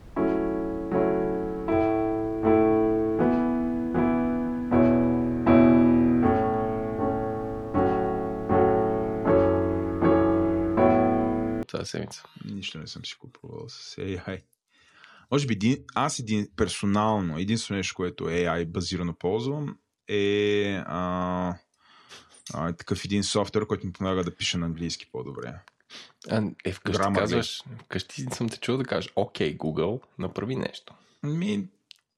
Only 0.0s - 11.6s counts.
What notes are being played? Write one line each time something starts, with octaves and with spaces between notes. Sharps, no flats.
F#3 A3 C#4 E4
F#3 A3 C#4 E4
A2 A3 E4
A2 A3 E4
E3 B3 E4
E3 B3 E4
E2 B2 B3 E4 C#5
E2 B2 B3 E4 C#5
A2 A3 C#4
A2 A3 C#4
A2 F#3 C#4 F#4 A4
A2 F#3 C#4 F#4 A4
F#2 E3 C#4 A4 C#5
F#2 E3 C#4 A4 C#5
A2 F#3 B3 E4 C#5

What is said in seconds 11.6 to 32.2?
тази седмица? Нищо не съм си купувал с AI. Може би един, аз един персонално, единствено нещо, което AI базирано ползвам е а, А, такъв един софтуер, който ми помага да пиша на английски по-добре. А, е, вкъщи Grammarly. казваш, вкъщи съм те чул да кажеш, окей, Google, направи нещо. Ми,